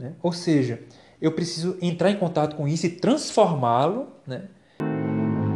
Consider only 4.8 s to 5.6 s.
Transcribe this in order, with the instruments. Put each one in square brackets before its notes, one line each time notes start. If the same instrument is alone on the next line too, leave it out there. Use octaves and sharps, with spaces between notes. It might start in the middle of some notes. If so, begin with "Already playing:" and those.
Already playing: [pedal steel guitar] D#3 A3 C4 F#4 C5
[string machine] A2
G#2